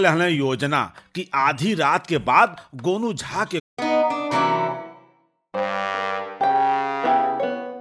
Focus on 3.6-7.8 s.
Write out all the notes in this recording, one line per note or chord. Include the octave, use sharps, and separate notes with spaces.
B3 D#4
D4
C3 E3 F#3 A#3 C#4 E4
G2 G3 C5
A#4
C#3 G4 G5
B3 E4 G4
B3 C#5